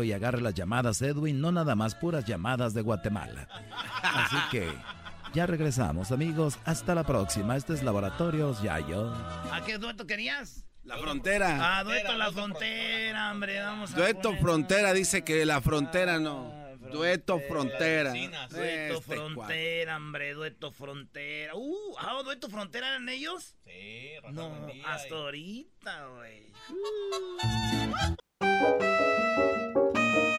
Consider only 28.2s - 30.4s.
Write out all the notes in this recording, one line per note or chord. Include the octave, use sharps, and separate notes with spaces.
G3 G5
C#4 G#4 B4 D#5
G3 E5
C#4 G#4 B4 D#5
A#3
C#4 G4 A#4 C#5
A#3
C#4 G4 A#4 C#5
A#2 D#5
A#3 D#4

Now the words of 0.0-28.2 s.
y agarre las llamadas Edwin, no nada más puras llamadas de Guatemala. Así que ya regresamos amigos, hasta la próxima. Este es Laboratorios Yayo. ¿A qué dueto querías? La frontera. Ah, dueto la frontera, hombre, vamos a Dueto poner- frontera, dice que la frontera no. Dueto frontera. Dueto Este frontera, hombre, dueto frontera. Uh, ah, dueto frontera eran ellos? Sí, No, hasta ahorita, güey.